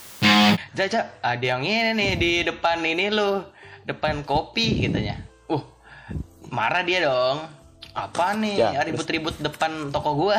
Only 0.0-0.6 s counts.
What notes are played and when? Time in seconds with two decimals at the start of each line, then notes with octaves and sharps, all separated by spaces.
0.23 G#2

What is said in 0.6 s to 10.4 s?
Jaja, ada yang ini nih di depan ini loh, depan kopi katanya. Uh, marah dia dong. Apa nih Ya, ribut-ribut depan toko gua?